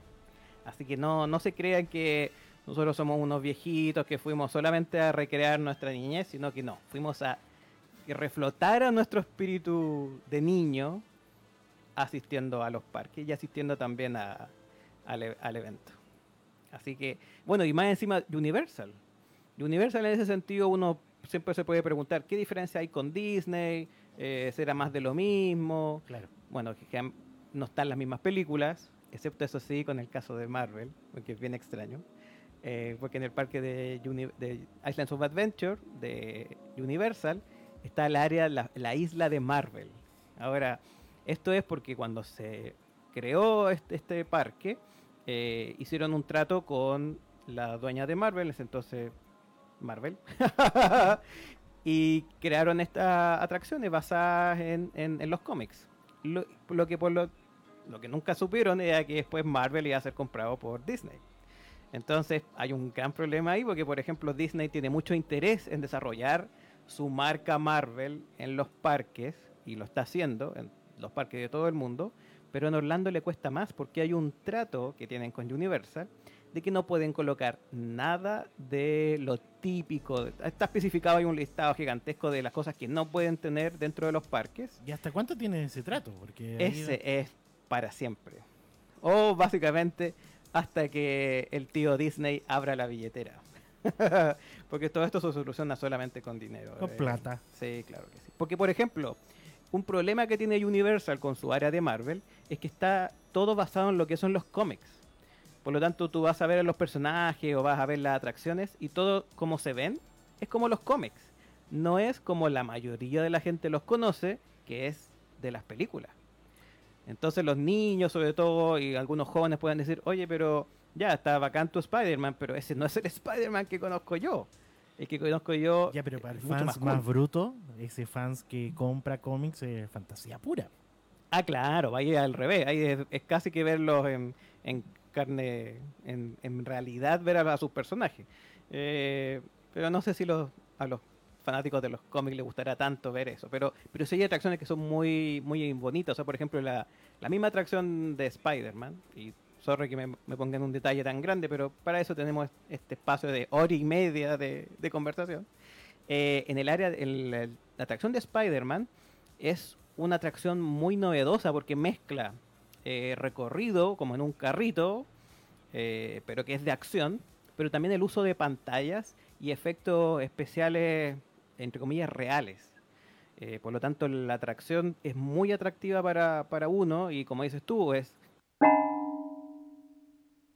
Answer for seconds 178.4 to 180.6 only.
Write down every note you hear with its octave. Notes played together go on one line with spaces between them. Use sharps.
C#4 D4 D#5 F#5 A#5 B5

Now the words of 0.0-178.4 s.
Así que no, no se crean que nosotros somos unos viejitos que fuimos solamente a recrear nuestra niñez, sino que no, fuimos a que reflotara nuestro espíritu de niño asistiendo a los parques y asistiendo también a- al, e- al evento. Así que, bueno, y más encima Universal. Universal en ese sentido uno siempre se puede preguntar qué diferencia hay con Disney, Eh, será más de lo mismo. Claro. Bueno, que, que no están las mismas películas, excepto eso sí con el caso de Marvel, porque es bien extraño. Eh, porque en el parque de, Uni- de Islands of Adventure de Universal está el área, la, la isla de Marvel. Ahora, esto es porque cuando se creó este, este parque, eh, hicieron un trato con la dueña de Marvel, ese entonces Marvel, y crearon estas atracciones basadas en, los cómics. Lo, que por lo, lo que nunca supieron era que después Marvel iba a ser comprado por Disney. Entonces hay un gran problema ahí porque, por ejemplo, Disney tiene mucho interés en desarrollar su marca Marvel en los parques y lo está haciendo en los parques de todo el mundo, pero en Orlando le cuesta más porque hay un trato que tienen con Universal de que no pueden colocar nada de lo típico. Está especificado, hay un listado gigantesco de las cosas que no pueden tener dentro de los parques. ¿Y hasta cuánto tiene ese trato? Porque ese es para siempre. O básicamente hasta que el tío Disney abra la billetera. Porque todo esto se soluciona solamente con dinero. Con eh. plata. Sí, claro que sí. Porque, por ejemplo, un problema que tiene Universal con su área de Marvel es que está todo basado en lo que son los cómics. Por lo tanto, tú vas a ver a los personajes o vas a ver las atracciones y todo como se ven es como los cómics. No es como la mayoría de la gente los conoce, que es de las películas. Entonces los niños sobre todo y algunos jóvenes pueden decir, oye, pero ya está bacán tu Spider-Man, pero ese no es el Spider-Man que conozco yo. El que conozco yo. Ya, pero para el fans más bruto, ese fans que compra cómics es fantasía pura. Ah, claro, ahí al revés. Ahí es, es casi que verlos en, en carne, en, en realidad ver a, a sus personajes. Eh, pero no sé si los, a los fanáticos de los cómics les gustará tanto ver eso. Pero, pero sí hay atracciones que son muy, muy bonitas. O sea, por ejemplo, la, la misma atracción de Spider-Man. Y sorry que me, me ponga en un detalle tan grande, pero para eso tenemos este espacio de hora y media de, de conversación. Eh, en el área, en la, la atracción de Spider-Man es una atracción muy novedosa porque mezcla eh, recorrido como en un carrito, eh, pero que es de acción, pero también el uso de pantallas y efectos especiales, entre comillas, reales. Eh, por lo tanto, la atracción es muy atractiva para, para uno y como dices tú, es